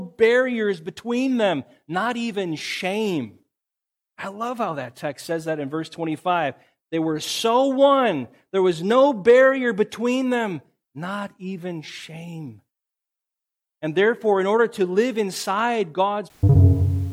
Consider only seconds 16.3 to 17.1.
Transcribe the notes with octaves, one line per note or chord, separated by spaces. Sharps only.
G2
C#3
F#2